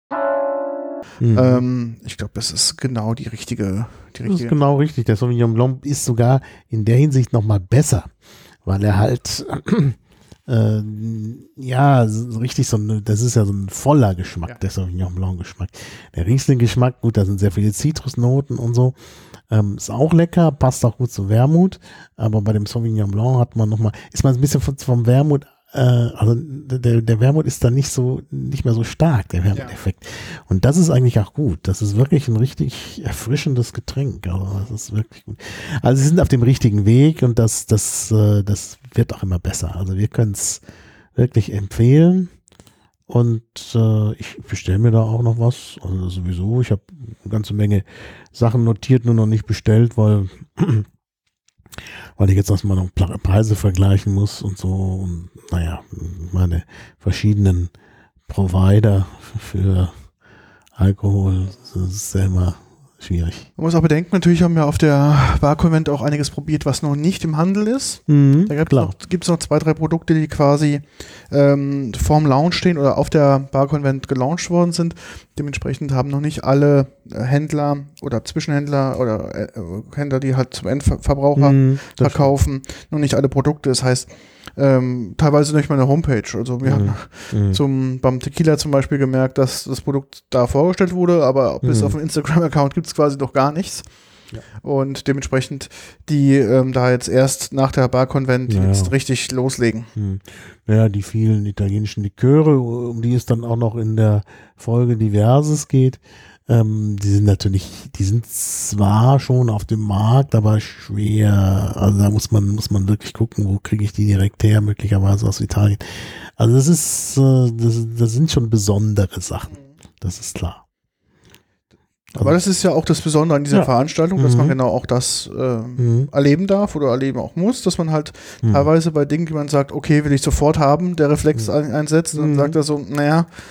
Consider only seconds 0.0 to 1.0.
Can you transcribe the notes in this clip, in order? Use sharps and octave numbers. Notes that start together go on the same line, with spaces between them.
C#4 D4 E4 F4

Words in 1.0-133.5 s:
Mhm. Ähm, ich glaube, das ist genau die richtige, die Das ist richtige. genau richtig. Der Sauvignon Blanc ist sogar in der Hinsicht nochmal besser, weil er halt, äh, ja, so richtig so ein, das ist ja so ein voller Geschmack, Ja. der Sauvignon Blanc Geschmack. Der Riesling-Geschmack, gut, da sind sehr viele Zitrusnoten und so. Ähm, ist auch lecker, passt auch gut zu Wermut, aber bei dem Sauvignon Blanc hat man nochmal, ist man ein bisschen vom, vom Wermut, äh, also der, der Wermut ist dann nicht so, nicht mehr so stark, der Wermuteffekt. Und das ist eigentlich auch gut. Das ist wirklich ein richtig erfrischendes Getränk. Also das ist wirklich gut. Also sie sind auf dem richtigen Weg und das, das, äh, das wird auch immer besser. Also wir können es wirklich empfehlen. Und äh, ich bestelle mir da auch noch was. Also sowieso, ich habe eine ganze Menge Sachen notiert, nur noch nicht bestellt, weil, weil ich jetzt erstmal noch Preise vergleichen muss und so. Und naja, meine verschiedenen Provider für Alkohol, das ist ja immer schwierig. Man muss auch bedenken, natürlich haben wir auf der Barkonvent auch einiges probiert, was noch nicht im Handel ist. Mhm, Da gibt es noch, noch zwei, drei Produkte, die quasi ähm, vorm Launch stehen oder auf der Barkonvent gelauncht worden sind. Dementsprechend haben noch nicht alle äh, Händler oder Zwischenhändler oder äh, äh, Händler, die halt zum Endverbraucher Mhm, verkaufen, noch nicht alle Produkte. Das heißt, ähm, teilweise nicht mal eine Homepage. Also wir haben Mhm. zum, beim Tequila zum Beispiel gemerkt, dass das Produkt da vorgestellt wurde, aber bis Mhm. auf den Instagram-Account gibt es quasi noch gar nichts. Ja. Und dementsprechend die ähm, da jetzt erst nach der Barkonvent Ja, jetzt richtig loslegen. Hm. Ja, die vielen italienischen Liköre, um die es dann auch noch in der Folge Diverses geht, ähm, die sind natürlich, die sind zwar schon auf dem Markt, aber schwer. Also da muss man, muss man wirklich gucken, wo kriege ich die direkt her, möglicherweise aus Italien. Also das ist, äh, das, das sind schon besondere Sachen. Das ist klar. Aber das ist ja auch das Besondere an dieser Ja. Veranstaltung, dass man Mhm. genau auch das ähm, Mhm. erleben darf oder erleben auch muss, dass man halt Mhm. teilweise bei Dingen, die man sagt, okay, will ich sofort haben, der Reflex Mhm. ein, einsetzt und dann Mhm. sagt er so, naja,